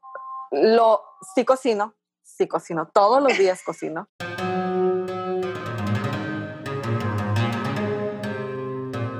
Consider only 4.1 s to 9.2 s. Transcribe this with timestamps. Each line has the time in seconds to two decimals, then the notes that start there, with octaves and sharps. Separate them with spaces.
4.20 F3
4.38 F#3
5.08 F#3
5.43 F3
5.55 D#3
5.66 A#2
5.78 G#2
5.87 A#2
5.95 C3
6.04 C#3
6.13 D#3
6.66 C#3
6.83 A#2
7.00 G#2
7.18 G#2
7.36 A#2
7.52 C3
7.65 C#3
7.76 G#3
8.23 C3
8.93 A#2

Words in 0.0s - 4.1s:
lo, sí cocino, sí cocino, todos los días cocino.